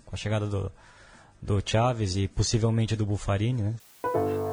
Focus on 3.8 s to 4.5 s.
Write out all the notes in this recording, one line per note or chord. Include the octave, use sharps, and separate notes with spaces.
B4
G1 A4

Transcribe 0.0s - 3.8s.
com a chegada do, do Chaves e possivelmente do Bufarini, né?